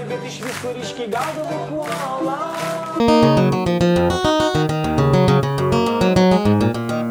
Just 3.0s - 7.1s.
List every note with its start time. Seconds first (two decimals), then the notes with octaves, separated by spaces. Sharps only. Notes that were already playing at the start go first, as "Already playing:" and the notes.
Already playing: A#3
3.08 D#4
3.23 C#3
3.37 F#3
3.52 F#3
3.66 F3
3.81 F3
3.96 F2
4.10 F#4
4.25 D#4
4.40 F#4
4.55 D#3
4.69 D#3
4.84 D#2
4.98 C#3
5.14 F#3
5.28 C#3
5.43 C#3
5.58 F#2
5.72 A#3
5.86 G#2
6.01 F#3
6.16 F#3
6.31 G#3
6.45 G#2
6.61 A#2
6.74 A#2
6.89 D#3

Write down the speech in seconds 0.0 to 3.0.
bet iš visko ryškiai gaudavo kuolą.